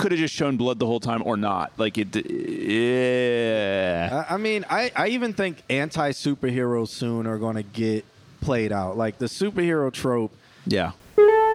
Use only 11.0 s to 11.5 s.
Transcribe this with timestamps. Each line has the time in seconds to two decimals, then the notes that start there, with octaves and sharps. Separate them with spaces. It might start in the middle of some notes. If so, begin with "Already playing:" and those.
11.18 G#4
11.28 A4